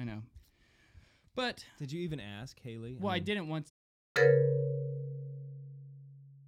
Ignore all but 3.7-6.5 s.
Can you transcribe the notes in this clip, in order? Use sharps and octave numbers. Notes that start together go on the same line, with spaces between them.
C#3 G#4 A#4 B4 C#5 A6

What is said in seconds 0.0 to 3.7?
know. But Did you even ask Haley? well, I mean- didn't once.